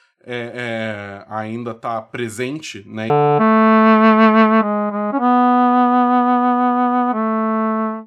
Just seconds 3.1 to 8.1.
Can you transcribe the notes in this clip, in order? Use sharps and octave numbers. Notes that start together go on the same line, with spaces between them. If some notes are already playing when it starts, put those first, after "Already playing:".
Already playing: D3
A3
G#3
G#3
C#4
B3
A3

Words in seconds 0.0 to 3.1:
é- é, ainda tá presente, né?